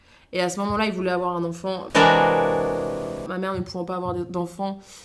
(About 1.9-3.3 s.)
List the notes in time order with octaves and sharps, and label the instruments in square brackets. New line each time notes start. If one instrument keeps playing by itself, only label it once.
[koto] C3 E3 G#3 D4 F#4 A#4